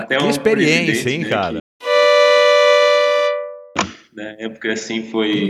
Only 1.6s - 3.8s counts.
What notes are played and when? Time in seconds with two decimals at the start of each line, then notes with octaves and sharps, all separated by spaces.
1.84 B4 D5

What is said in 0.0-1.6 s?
que experiência, hein, né, cara?